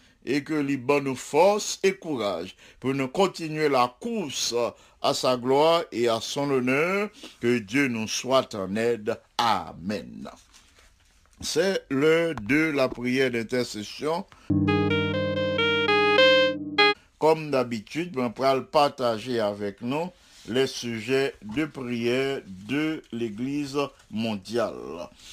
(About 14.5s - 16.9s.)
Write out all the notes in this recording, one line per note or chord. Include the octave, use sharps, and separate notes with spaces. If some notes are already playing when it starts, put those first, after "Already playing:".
Already playing: G2 D#3
G#4
A#4
C5
C5
A#4
G#4
C5
G#4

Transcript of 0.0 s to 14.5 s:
et que lui bonne force et courage pour nous continuer la course à sa gloire et à son honneur. Que Dieu nous soit en aide. Amen. C'est l'heure de la prière d'intercession.